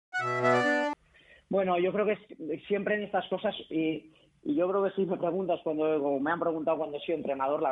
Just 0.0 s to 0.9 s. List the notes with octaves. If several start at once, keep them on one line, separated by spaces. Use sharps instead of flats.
F#5
B2 E5
B3 E5
D5
D4